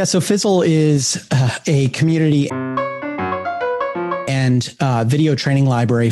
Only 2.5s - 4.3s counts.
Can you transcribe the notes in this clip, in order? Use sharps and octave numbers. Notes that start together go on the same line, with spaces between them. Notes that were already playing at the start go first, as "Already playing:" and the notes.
C3
C#5
D4
F#2
C#5
F5
B4
C#5
F3
C#5